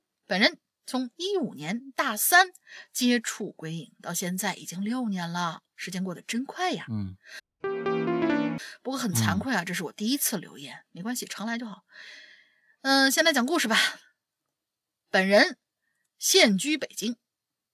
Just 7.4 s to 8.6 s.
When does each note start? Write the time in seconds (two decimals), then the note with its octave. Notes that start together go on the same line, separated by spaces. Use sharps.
7.64 E3 A#3 C#4 G4
7.86 G4
8.07 F4
8.22 E4
8.30 D4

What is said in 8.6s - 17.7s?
不过很惭愧啊，这是我第一次留言，没关系，常来就好。嗯，先来讲故事吧。本人现居北京，